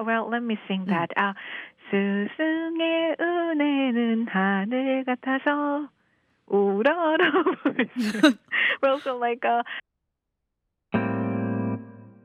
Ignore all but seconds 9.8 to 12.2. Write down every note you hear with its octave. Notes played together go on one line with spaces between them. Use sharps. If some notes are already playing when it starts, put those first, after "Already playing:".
A2 G3 A#3 C4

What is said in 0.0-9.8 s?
Well, let me sing that. Uh, 스승의 은혜는 하늘 같아서 well, but also like uh,